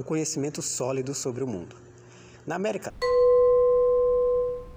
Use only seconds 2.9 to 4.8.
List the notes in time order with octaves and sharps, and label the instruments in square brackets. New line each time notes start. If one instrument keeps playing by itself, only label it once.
[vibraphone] B4 C6